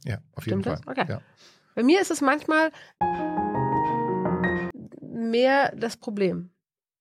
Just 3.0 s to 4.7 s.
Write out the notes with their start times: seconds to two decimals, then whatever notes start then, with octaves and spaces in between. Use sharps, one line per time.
3.01 F3 G#5
3.19 D#4
3.37 G#3 G#5
3.54 C3 A#5
3.72 D#3 A#5
3.90 A#3
4.08 F#3
4.25 F2
4.44 F3 A#6